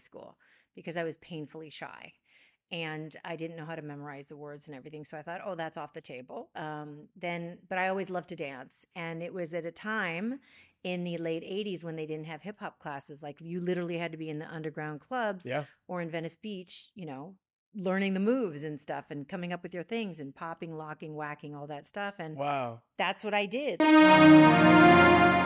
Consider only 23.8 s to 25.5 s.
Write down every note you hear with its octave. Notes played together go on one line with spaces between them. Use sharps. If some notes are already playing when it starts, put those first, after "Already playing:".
Already playing: D#4
F#2 D#3 F#3
A#2 F3 A#3 F4
F2 C#3 F#3 C#4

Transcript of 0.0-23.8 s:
school because I was painfully shy, and I didn't know how to memorize the words and everything. So I thought, oh, that's off the table. Um, then, but I always loved to dance, and it was at a time in the late '80s when they didn't have hip hop classes. Like you literally had to be in the underground clubs Yeah, or in Venice Beach, you know, learning the moves and stuff, and coming up with your things and popping, locking, whacking, all that stuff, and wow. that's what I did.